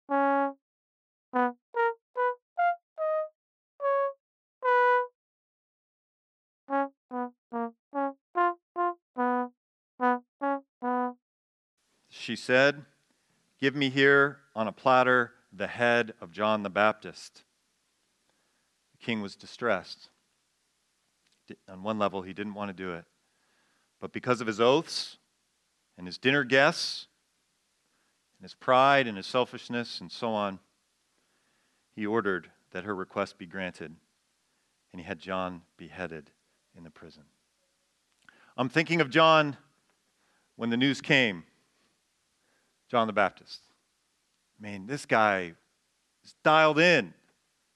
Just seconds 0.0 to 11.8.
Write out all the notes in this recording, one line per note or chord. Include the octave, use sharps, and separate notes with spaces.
C#4
B3
A#4
B4
F5
D#5
C#5
B4
C#4
B3
A#3
C#4
F4
F4
B3
B3
C#4
B3